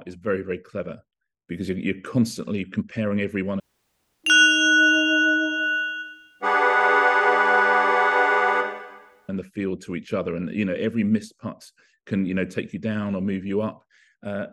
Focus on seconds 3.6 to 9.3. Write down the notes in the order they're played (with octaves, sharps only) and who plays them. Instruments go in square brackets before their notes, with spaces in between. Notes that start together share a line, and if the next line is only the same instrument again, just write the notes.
[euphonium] D#4 [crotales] F#6 F7
[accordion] G#3 D4 G4 G#4 B4 F#5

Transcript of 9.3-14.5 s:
in the field to each other, and you know every missed putt can you know take you down or move you up. Uh,